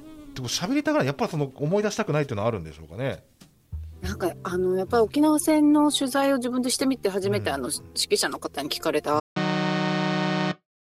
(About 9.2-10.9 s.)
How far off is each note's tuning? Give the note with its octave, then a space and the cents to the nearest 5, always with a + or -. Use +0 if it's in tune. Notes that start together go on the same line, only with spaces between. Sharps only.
D#3 -25 F#3 +0